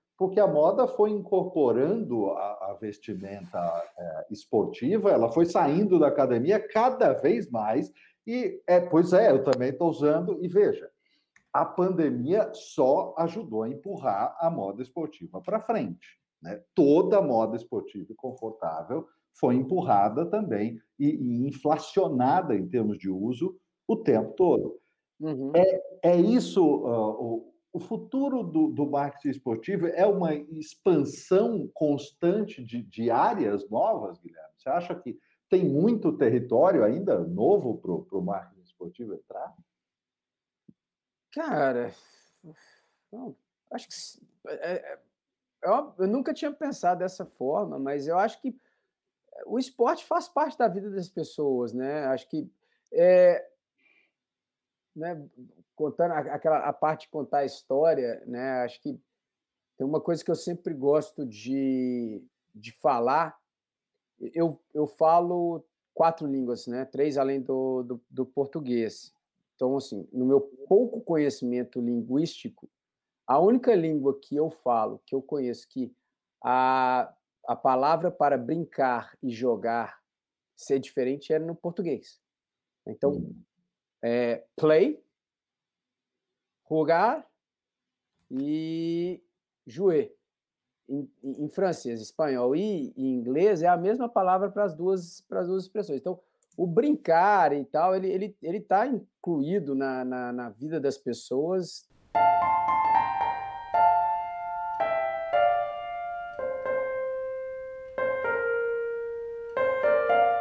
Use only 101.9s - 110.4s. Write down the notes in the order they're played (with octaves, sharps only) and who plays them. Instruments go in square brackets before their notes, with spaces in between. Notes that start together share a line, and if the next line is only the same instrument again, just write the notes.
[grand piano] F5 A5
A5 C6
A5 C6
A5
G5 A#5
G5 A#5
F5 A5
E5 G5
D5 F5
C5
C5
C5
A#4
C5
A#4 D5
D5 F5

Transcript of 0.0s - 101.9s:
Porque a moda foi incorporando a, a vestimenta é, esportiva, ela foi saindo da academia cada vez mais, e é, pois é, eu também estou usando, e veja, a pandemia só ajudou a empurrar a moda esportiva para frente. Né? Toda moda esportiva e confortável foi empurrada também e, e inflacionada em termos de uso o tempo todo. Uhum. É, é isso, uh, o, o futuro do, do, marketing esportivo é uma expansão constante de, de áreas novas, Guilherme? Você acha que tem muito território ainda novo para o marketing esportivo entrar? Cara, não, acho que é, é, eu, eu nunca tinha pensado dessa forma, mas eu acho que o esporte faz parte da vida das pessoas, né? Acho que é, né, contando aquela a parte de contar a história, né? Acho que tem uma coisa que eu sempre gosto de, de falar. Eu, eu falo quatro línguas, né? Três além do, do, do português. Então, assim, no meu pouco conhecimento linguístico, a única língua que eu falo, que eu conheço, que a a palavra para brincar e jogar ser diferente era no português. Então, hum. é, play, jogar e jouer. Em, em, francês, espanhol e em inglês é a mesma palavra para as duas para as duas expressões. Então, o brincar e tal, ele ele ele está incluído na, na, na vida das pessoas